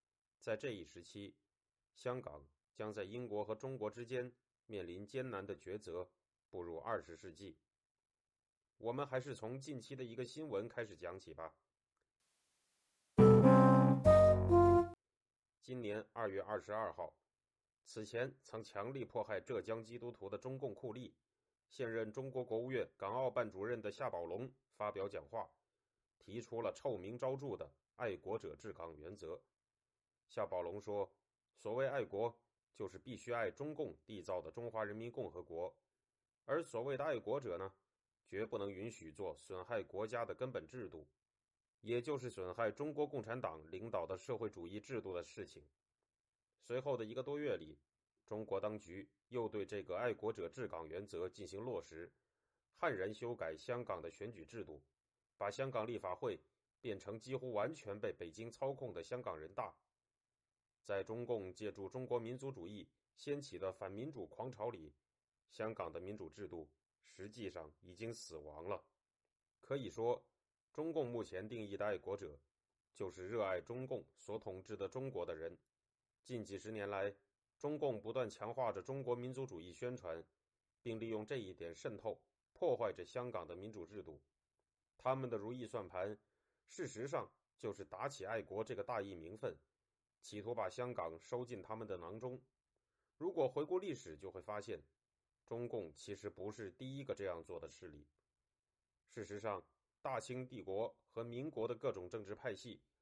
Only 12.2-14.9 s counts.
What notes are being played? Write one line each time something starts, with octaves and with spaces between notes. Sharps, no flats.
D#1 B2 G3 A4
C3 G3 C4 C#4
F#1 F#2 D#5
F4